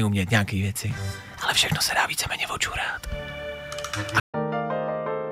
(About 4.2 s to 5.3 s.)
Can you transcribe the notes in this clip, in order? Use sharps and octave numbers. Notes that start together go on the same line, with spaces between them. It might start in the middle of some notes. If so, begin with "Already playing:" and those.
D#2 D#3 A3 A#4 D5
D5 F5
C5 D#5
C5 D#5
A4 C5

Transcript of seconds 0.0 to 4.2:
umět nějaké věci, ale všechno se dá víceméně očurat. A